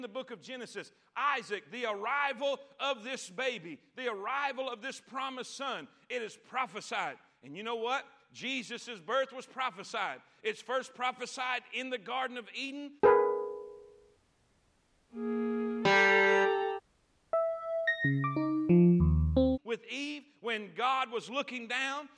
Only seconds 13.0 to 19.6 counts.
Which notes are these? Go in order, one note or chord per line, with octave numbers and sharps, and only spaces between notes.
G#4 A#4 B4
A#3 G#4
G3 A4 A#5
E5
A#6
C#3
D6
D#4
F3
D#2
C4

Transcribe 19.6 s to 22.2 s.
with Eve when God was looking down